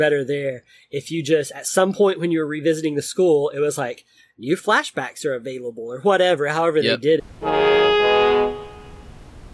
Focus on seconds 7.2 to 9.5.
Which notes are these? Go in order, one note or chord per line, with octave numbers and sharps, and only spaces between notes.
D#2 D#3 F#3 G#4
B2 G#3 B3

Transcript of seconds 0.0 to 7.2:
better there if you just, at some point when you were revisiting the school, it was like, new flashbacks are available or whatever, however yep. they did